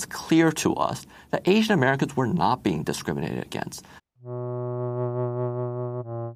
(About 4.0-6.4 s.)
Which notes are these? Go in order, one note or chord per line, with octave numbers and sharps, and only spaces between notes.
B2
A#2